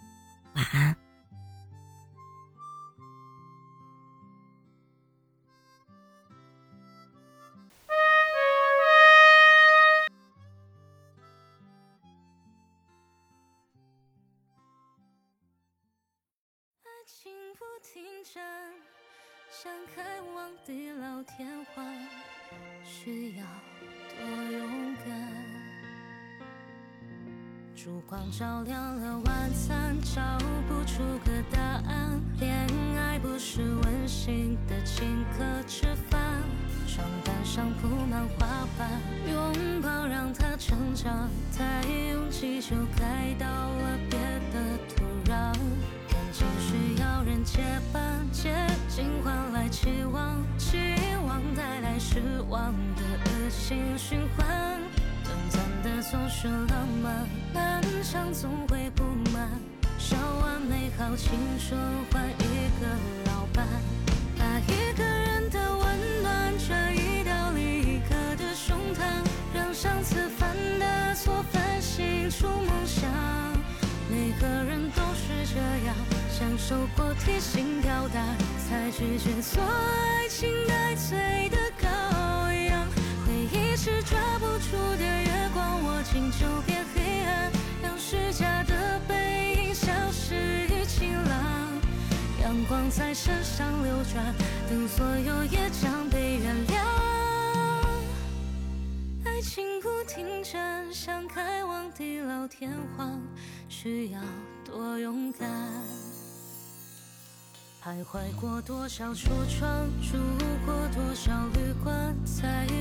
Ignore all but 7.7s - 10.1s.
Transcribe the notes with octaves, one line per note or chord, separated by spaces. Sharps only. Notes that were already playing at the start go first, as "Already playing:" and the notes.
D#5
C#5
D#5